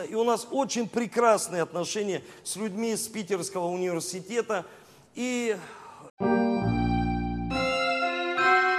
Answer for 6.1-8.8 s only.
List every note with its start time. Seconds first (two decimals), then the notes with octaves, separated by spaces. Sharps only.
6.20 G3 A#3 G4 G5
6.62 A#1
7.51 C4 F5 E6
8.04 F4
8.37 F#4 C6 E6 G6 D#7